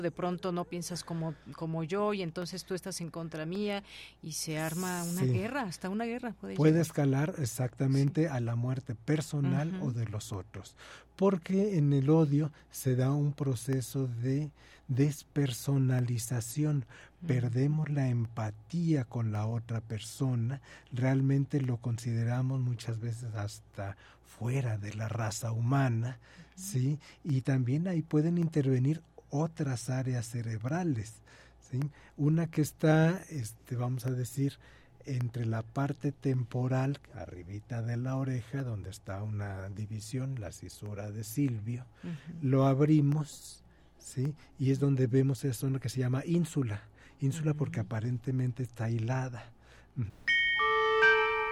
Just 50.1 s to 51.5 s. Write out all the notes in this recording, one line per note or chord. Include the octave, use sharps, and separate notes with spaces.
A#6 C#7 G7
A4 D6
A#5 G6 D7 F#7